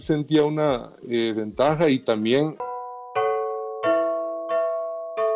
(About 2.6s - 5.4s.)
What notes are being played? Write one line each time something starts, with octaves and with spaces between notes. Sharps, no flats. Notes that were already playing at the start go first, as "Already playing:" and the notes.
Already playing: B4 F#5 B5
A4 C#5 F#5 C#6
E4 B4 E5 C#6
B4 E5 C#6
A4 E5 C#6